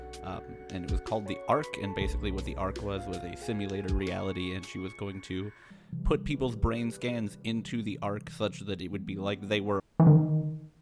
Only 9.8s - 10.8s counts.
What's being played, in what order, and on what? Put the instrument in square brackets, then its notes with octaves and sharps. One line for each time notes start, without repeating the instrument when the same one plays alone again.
[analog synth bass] E3
D#3